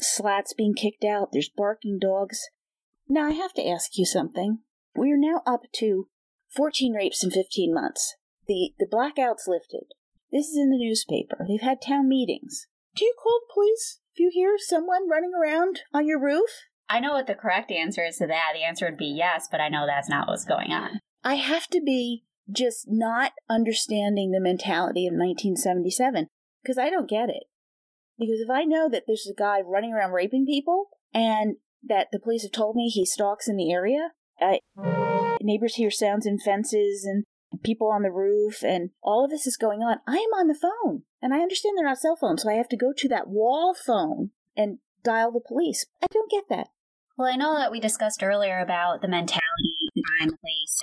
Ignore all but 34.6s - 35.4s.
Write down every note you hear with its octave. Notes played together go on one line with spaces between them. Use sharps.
G3
C#3 F3 A#4
D#3 G3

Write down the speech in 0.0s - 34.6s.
slats being kicked out. There's barking dogs. Now, I have to ask you something. We are now up to 14 rapes in 15 months. The, the blackout's lifted. This is in the newspaper. They've had town meetings. Do you call the police you hear someone running around on your roof? I know what the correct answer is to that. The answer would be yes, but I know that's not what's going on. I have to be just not understanding the mentality of 1977 because I don't get it. Because if I know that there's a guy running around raping people and that the police have told me he stalks in the area, uh,